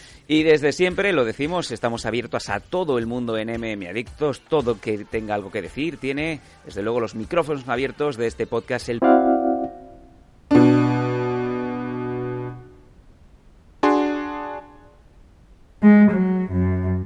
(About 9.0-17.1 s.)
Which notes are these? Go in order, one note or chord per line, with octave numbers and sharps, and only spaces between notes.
C4 E4 F#4 D5 F5 F#5
B2 D4
D4 F#4 G#4 C6
G#3
F#3
F#2